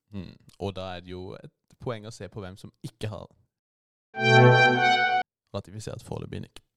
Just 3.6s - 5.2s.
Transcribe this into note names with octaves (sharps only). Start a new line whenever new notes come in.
B2 A3 G5
G5
F#5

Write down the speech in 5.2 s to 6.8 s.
ratifisert foreløpig, Nick.